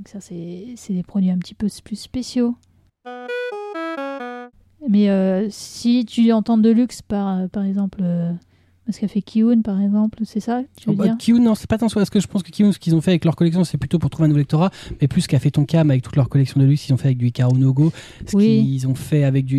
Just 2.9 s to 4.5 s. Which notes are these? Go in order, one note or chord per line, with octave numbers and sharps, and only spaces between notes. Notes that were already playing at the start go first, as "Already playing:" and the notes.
B3
B4
G#4
E4
C#4
B3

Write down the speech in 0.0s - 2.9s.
ça, c'est c'est des produits un petit peu plus spéciaux.